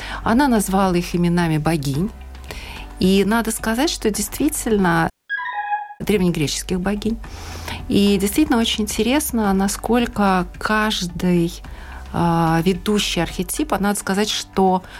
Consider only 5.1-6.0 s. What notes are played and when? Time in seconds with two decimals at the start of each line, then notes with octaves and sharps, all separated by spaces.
5.29 G#6
5.37 B5
5.45 A#6
5.53 G#5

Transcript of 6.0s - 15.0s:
древнегреческих богинь. И действительно очень интересно, насколько каждый а, ведущий архетип, а надо сказать, что